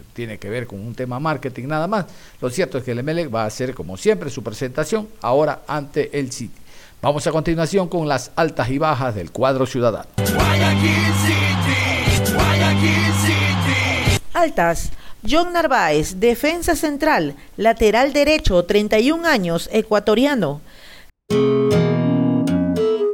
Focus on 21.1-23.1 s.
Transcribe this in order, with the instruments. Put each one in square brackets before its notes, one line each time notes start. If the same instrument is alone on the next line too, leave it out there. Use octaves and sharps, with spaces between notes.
[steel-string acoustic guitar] C3 A3 [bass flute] G#4
[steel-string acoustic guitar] B2 E3 A#3
[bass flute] C#4
[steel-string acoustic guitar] F2
[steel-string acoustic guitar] A#3 E4 [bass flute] A4
[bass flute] G#4